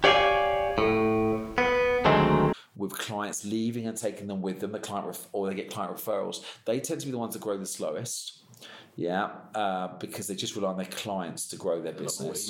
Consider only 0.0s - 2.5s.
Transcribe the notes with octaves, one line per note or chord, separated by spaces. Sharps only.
G4 C#5 D5 F5 G5 G#5
A2
B3
D2 D#3 F#3 G#3 A3 C4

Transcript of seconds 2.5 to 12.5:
with clients leaving and taking them with them the client ref- or they get client referrals they tend to be the ones that grow the slowest yeah, uh, because they just rely on their clients to grow their lot more business.